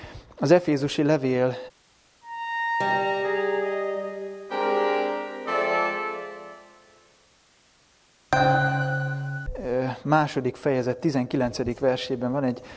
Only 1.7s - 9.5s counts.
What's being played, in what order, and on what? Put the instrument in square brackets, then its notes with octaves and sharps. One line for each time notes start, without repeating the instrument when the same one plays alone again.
[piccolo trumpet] A#5
[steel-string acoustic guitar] G3
[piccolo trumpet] G#4
D#5
[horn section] G#3 C4 D4 G4 A#4
F3 G#3 C4 A4 D5 E5
[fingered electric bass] C#3 [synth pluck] C5 [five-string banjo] G5 [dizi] F#6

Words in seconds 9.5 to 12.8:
eh, második fejezet 19. versében van egy